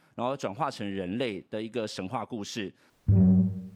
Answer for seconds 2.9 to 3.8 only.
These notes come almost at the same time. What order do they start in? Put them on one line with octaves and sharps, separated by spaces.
G2 G3 F#3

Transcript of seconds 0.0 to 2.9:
然后转化成人类的一个神话故事，